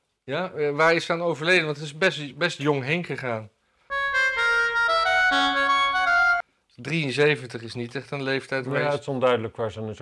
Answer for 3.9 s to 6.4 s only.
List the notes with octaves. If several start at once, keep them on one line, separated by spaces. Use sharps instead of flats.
C#5
C5
A#4
A#4
E5
F#5
C#4
C#5
C#6
F#5
F5